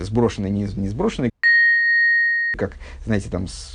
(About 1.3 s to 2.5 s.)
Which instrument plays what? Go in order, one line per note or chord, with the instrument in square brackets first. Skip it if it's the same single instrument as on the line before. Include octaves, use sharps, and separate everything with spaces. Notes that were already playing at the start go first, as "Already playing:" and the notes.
[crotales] A#6